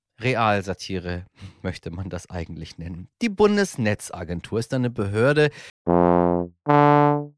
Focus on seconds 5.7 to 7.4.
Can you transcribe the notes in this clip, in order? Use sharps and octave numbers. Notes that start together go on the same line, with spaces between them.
F2
D3